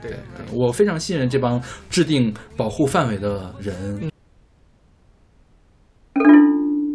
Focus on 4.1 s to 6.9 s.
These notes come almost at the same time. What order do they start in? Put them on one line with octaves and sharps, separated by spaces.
C#4 A4 D4 F4 E4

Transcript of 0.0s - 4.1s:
对。我非常信任这帮制定保护范围的人，嗯。